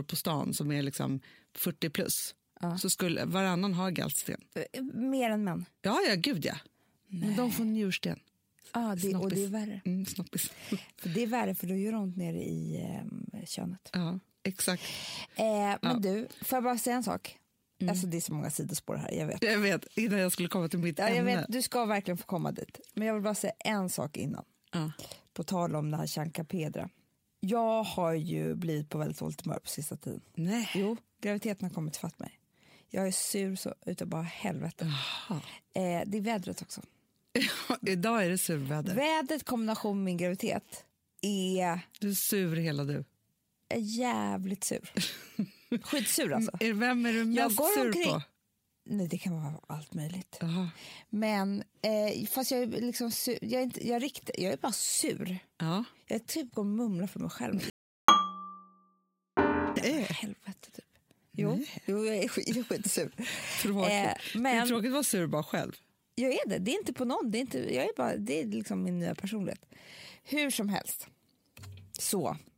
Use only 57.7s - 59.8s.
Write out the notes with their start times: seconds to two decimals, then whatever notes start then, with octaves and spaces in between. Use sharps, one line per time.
58.08 D6
59.37 F1 E2 D4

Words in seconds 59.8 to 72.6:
Nej. Helvete typ. Jo, jo jag är, skit, jag är skitsur. Tråkigt. Eh, Det är men tråkigt att vara sur bara själv. Jag är det. Det är inte på någon. Det är, inte, jag är bara, det är liksom min nya personlighet. Hur som helst. Så,